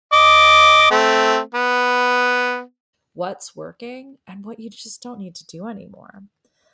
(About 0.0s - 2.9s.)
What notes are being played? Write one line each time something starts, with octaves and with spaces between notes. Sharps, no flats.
D#5 D6
A3 C4
B3